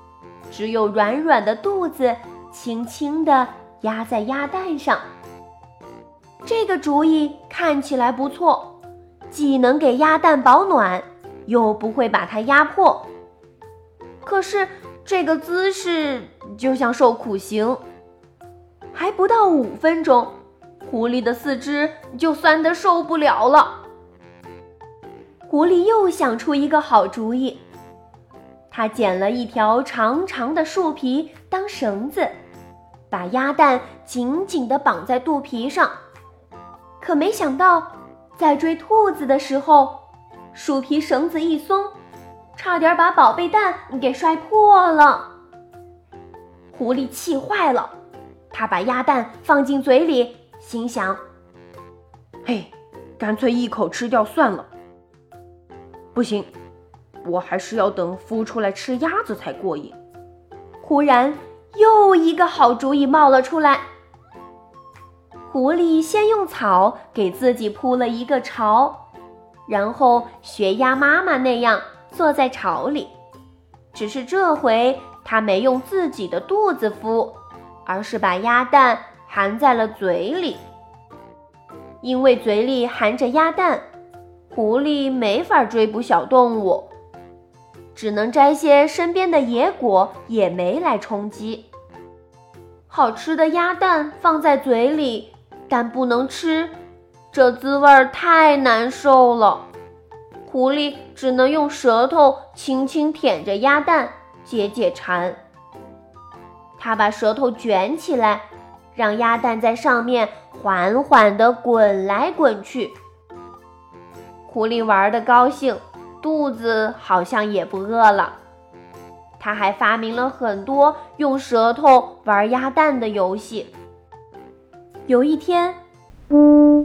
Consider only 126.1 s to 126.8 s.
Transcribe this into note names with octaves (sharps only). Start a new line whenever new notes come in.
D4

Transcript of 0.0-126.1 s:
只有软软的肚子轻轻地。压在鸭蛋上，这个主意看起来不错，既能给鸭蛋保暖，又不会把它压破。可是这个姿势就像受苦刑，还不到五分钟，狐狸的四肢就酸得受不了了。狐狸又想出一个好主意，他捡了一条长长的树皮当绳子。把鸭蛋紧紧地绑在肚皮上，可没想到，在追兔子的时候，树皮绳子一松，差点把宝贝蛋给摔破了。狐狸气坏了，他把鸭蛋放进嘴里，心想：“嘿，干脆一口吃掉算了。”不行，我还是要等孵出来吃鸭子才过瘾。忽然。又一个好主意冒了出来。狐狸先用草给自己铺了一个巢，然后学鸭妈妈那样坐在巢里。只是这回它没用自己的肚子孵，而是把鸭蛋含在了嘴里。因为嘴里含着鸭蛋，狐狸没法追捕小动物。只能摘些身边的野果、野莓来充饥。好吃的鸭蛋放在嘴里，但不能吃，这滋味儿太难受了。狐狸只能用舌头轻轻舔着鸭蛋解解馋。它把舌头卷起来，让鸭蛋在上面缓缓地滚来滚去。狐狸玩得高兴。肚子好像也不饿了，他还发明了很多用舌头玩鸭蛋的游戏。有一天，